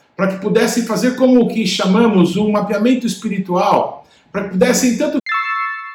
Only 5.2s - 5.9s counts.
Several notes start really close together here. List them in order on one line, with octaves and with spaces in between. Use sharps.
C7 A6 E6 C#6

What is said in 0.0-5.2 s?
para que pudessem fazer como o que chamamos um mapeamento espiritual, para que pudessem tanto